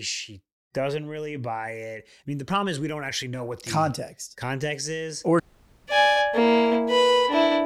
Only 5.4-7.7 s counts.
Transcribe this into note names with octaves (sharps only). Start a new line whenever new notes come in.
D5 G#5
A#3 E4
B4 B5
D4 E4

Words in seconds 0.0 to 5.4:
She doesn't really buy it. I mean, the problem is we don't actually know what the context context is or